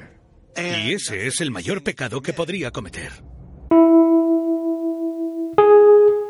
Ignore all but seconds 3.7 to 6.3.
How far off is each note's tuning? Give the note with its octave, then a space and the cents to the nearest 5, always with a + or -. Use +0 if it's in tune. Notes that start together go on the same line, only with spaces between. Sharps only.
E4 +0
G#4 +0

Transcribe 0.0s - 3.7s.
Y ese es el mayor pecado que podría cometer.